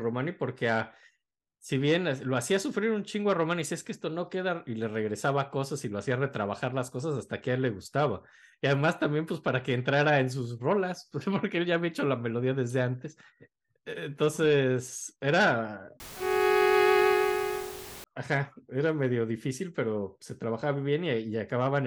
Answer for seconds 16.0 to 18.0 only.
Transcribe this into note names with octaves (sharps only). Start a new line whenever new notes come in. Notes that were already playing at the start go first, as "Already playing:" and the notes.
F#4 G#4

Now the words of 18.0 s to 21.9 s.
ajá, era medio difícil, pero se trabajaba bien y, y acababan